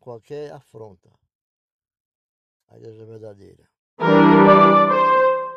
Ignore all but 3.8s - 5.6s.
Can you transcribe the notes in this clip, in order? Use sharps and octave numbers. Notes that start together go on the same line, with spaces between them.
E3 G3 D4 A#4
D5
C5